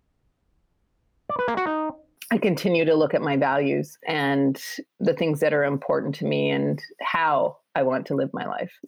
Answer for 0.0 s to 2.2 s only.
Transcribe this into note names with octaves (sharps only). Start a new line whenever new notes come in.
D5
B4
A#3
F#4
D#4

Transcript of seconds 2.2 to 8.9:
I continue to look at my values and the things that are important to me and how I want to live my life.